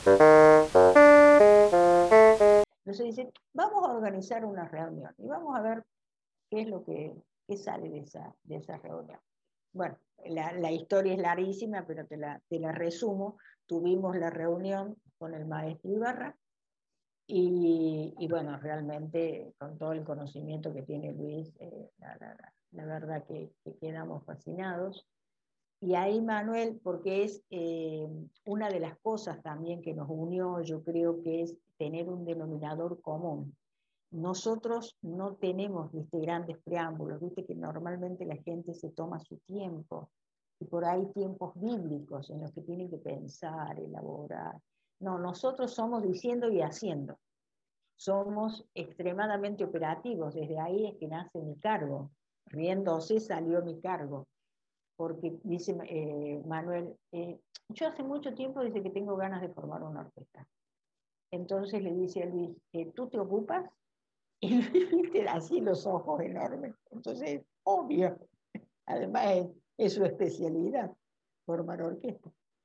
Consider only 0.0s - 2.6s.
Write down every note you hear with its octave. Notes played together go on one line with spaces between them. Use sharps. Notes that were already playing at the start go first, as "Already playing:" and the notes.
G2
D#3
F#2
D4
G#3
F3
A3
G#3